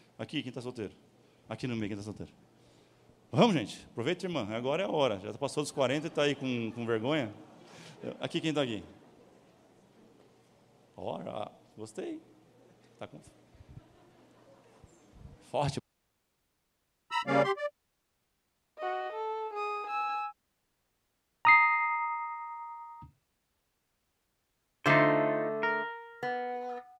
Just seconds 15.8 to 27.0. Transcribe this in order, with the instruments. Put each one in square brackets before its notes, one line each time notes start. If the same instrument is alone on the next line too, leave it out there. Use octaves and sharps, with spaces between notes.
[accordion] A#5 B5 E6
C#3 G3 A#3 C#4 D5 F5
G4 C6
D5
[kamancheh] F#4 D#5
A4
G#4 D#6
G#5 E6
[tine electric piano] A#5 D#6 C7
[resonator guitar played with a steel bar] D3 A3 [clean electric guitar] D#4 F4 C5
[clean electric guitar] A#4
[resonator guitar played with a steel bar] B3